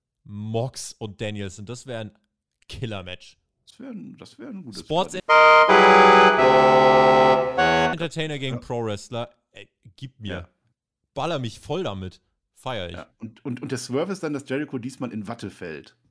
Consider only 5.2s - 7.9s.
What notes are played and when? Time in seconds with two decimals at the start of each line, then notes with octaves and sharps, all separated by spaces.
5.29 A#4 D#5 C6
5.69 F#3 G3 E4 G#4 B4
6.38 D2 C3 E5
7.58 E2 C#5 F#5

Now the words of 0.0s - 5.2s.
Mox und Danielson. Das wäre ein Killer-Match. Das wäre das wär ein gutes Sports Sporting.